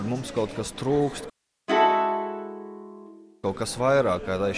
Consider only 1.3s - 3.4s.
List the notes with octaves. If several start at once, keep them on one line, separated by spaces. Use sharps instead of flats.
G#3 E4 F#4 A4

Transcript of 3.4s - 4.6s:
kaut kas vairāk, aiz